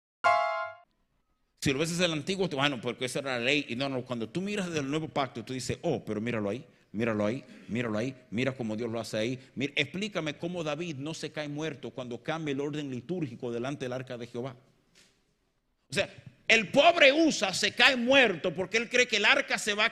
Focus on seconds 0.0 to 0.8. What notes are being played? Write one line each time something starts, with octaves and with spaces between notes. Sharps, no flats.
E5 F5 G#5 C6 C#6 F6